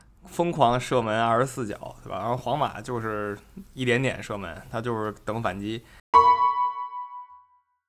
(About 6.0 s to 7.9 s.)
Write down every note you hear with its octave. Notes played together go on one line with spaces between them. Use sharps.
B5 C#6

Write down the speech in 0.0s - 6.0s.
疯狂射门二十四脚，对吧？然后皇马就是一点点射门，他就是等反击。